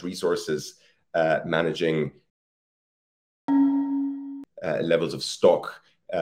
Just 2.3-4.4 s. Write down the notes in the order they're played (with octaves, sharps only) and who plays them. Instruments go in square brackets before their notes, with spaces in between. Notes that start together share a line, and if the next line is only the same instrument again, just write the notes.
[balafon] C#4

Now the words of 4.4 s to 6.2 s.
levels of stock,